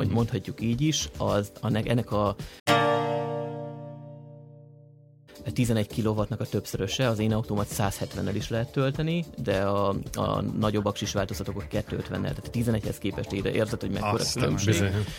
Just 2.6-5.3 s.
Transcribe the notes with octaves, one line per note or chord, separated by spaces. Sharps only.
A#2 D3 A#3